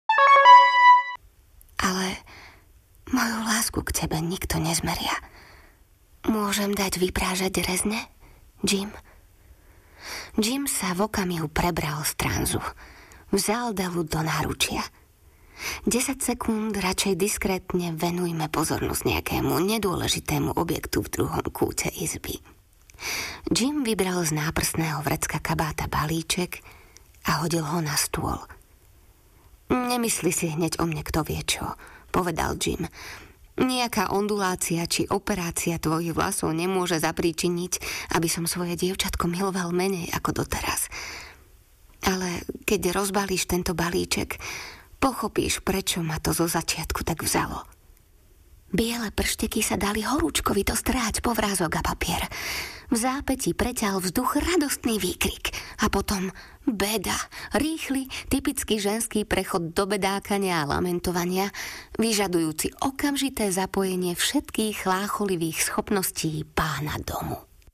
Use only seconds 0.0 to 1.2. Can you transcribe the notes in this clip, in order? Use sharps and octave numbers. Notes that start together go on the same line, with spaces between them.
A5
C#5
C#6
C#5
B5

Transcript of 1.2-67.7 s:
Ale Moju lásku k tebe nikto nezmeria. Môžem dať vyprážať rezne, Jim? Jim sa v okamihu prebral z tranzu. Vzal Delu do náručia. 10 sekúnd radšej diskrétne venujme pozornosť nejakému nedôležitému objektu v druhom kúte izby. Jim vybral z náprsného vrecka kabáta balíček a hodil ho na stôl. Nemysli si hneď o mne kto vie čo povedal Jim. Nejaká ondulácia či operácia tvojich vlasov nemôže zapríčiniť, aby som svoje dievčatko miloval menej ako doteraz. Ale keď rozbalíš tento balíček, pochopíš, prečo ma to zo začiatku tak vzalo. Biele pršteky sa dali horúčkovito stráť po vrázok a papier. V zápäti preťal vzduch radostný výkrik a potom beda, rýchly, typický ženský prechod do bedákania a lamentovania, vyžadujúci okamžité zapojenie všetkých chlácholivých schopností pána domu.